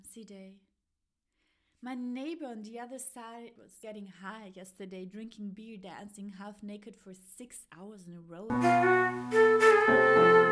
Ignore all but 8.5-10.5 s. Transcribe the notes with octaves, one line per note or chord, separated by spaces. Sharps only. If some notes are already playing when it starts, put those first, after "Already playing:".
Already playing: B2 B3
F4
F#4
A4
A4
G#4
A4
C3 C4
F3 F4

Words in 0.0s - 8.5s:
Side. My neighbor on the other side was getting high yesterday, drinking beer, dancing half naked for six hours in a row